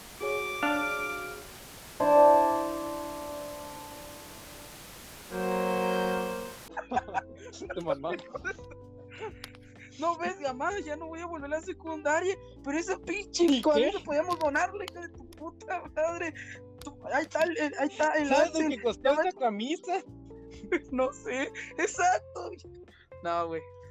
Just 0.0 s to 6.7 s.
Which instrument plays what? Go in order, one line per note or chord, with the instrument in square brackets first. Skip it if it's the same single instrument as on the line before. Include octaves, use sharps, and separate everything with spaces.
[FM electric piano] F#4 G#4 C#5 [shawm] D6
[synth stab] D4 [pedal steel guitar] F5
[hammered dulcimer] D4 E4 C5 D5
[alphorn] F#3 [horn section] A#3 C5